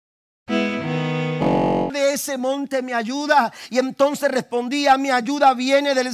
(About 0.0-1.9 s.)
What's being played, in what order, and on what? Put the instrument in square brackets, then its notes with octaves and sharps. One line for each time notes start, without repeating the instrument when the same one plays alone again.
[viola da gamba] G#3 B3 E4
D#3 B3
[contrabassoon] F#1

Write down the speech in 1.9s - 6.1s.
de ese monte mi ayuda. Y entonces respondía, mi ayuda viene del